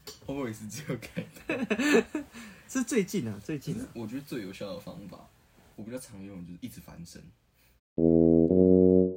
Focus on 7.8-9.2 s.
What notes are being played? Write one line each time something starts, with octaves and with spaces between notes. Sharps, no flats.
E2
F#2